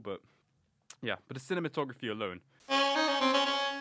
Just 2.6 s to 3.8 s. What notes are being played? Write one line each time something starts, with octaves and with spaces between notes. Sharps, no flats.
C#4
D#4
C#4
C4
C#4
C#4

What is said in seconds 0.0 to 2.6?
But yeah, but the cinematography alone,